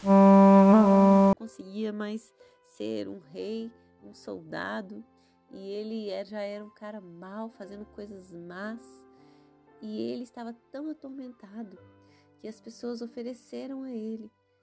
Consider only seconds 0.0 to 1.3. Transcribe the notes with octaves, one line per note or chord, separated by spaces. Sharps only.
G3
A3
G3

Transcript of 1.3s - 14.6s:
conseguia mais ser um rei, um soldado, e ele é, já era um cara mal, fazendo coisas más, e ele estava tão atormentado que as pessoas ofereceram a ele